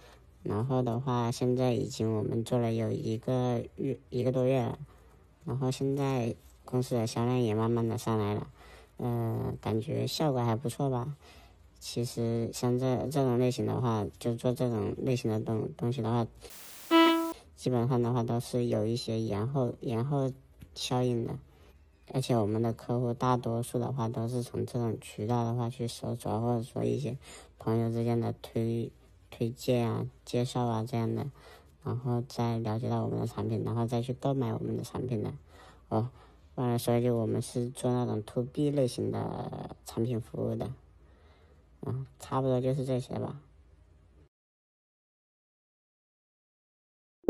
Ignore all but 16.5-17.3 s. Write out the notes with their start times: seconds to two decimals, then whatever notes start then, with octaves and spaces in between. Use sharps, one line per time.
16.92 E4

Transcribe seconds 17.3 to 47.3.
基本上的话都是有一些延后延后效应的。而且我们的客户大多数的话都是从这种渠道的话去搜索，或者说一些朋友之间的推推荐啊、介绍啊这样的，然后再了解到我们的产品，然后再去购买我们的产品的。哦，完了，所以就我们是做那种 to B 类型的产品服务的。嗯，差不多就是这些吧。